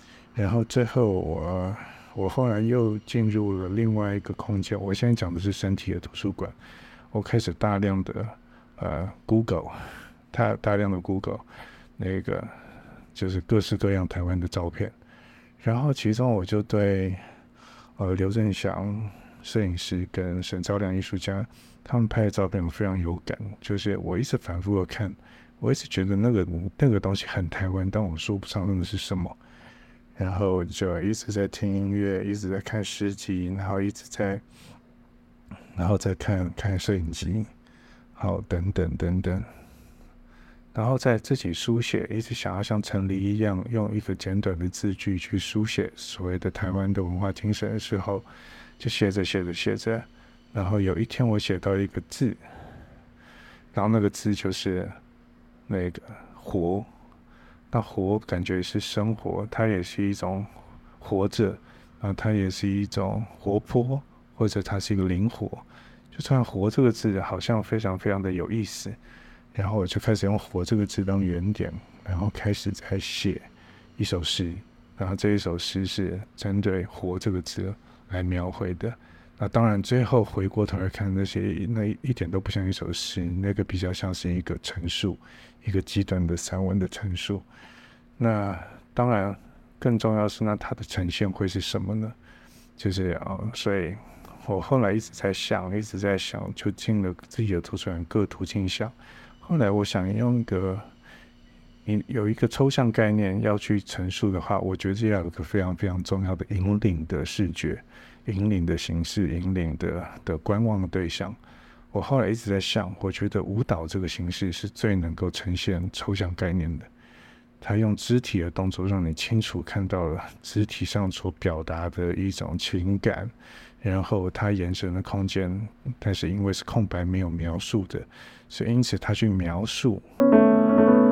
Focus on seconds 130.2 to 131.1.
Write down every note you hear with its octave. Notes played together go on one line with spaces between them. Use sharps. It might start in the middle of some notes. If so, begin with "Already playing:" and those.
Already playing: B3 C#4
A3
C#4
A3
B3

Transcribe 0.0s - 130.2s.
然后最后我我后来又进入了另外一个空间。我现在讲的是身体的图书馆，我开始大量的 呃 Google，大大量的 Google 那个。就是各式各样台湾的照片，然后其中我就对呃刘振祥摄影师跟沈昭良艺术家他们拍的照片我非常有感，就是我一直反复的看，我一直觉得那个那个东西很台湾，但我说不上那个是什么，然后就一直在听音乐，一直在看诗集，然后一直在，然后再看看摄影机，好等等等等。然后在自己书写，一直想要像陈黎一样，用一个简短的字句去书写所谓的台湾的文化精神的时候，就写着写着写着，然后有一天我写到一个字，然后那个字就是那个活，那活感觉是生活，它也是一种活着，啊，它也是一种活泼，或者它是一个灵活，就算“活”这个字，好像非常非常的有意思。然后我就开始用“活”这个字当原点，然后开始在写一首诗。然后这一首诗是针对“活”这个字来描绘的。那当然，最后回过头来看那些，那一点都不像一首诗，那个比较像是一个陈述，一个极短的散文的陈述。那当然，更重要是，那它的呈现会是什么呢？就是啊，所以我后来一直在想，一直在想，就进了自己的图书馆各途径想。后来我想用一个，你有一个抽象概念要去陈述的话，我觉得要有一个非常非常重要的引领的视觉。引领的形式，引领的的观望的对象。我后来一直在想，我觉得舞蹈这个形式是最能够呈现抽象概念的。它用肢体的动作，让你清楚看到了肢体上所表达的一种情感。然后它延伸的空间，但是因为是空白，没有描述的，所以因此他去描述，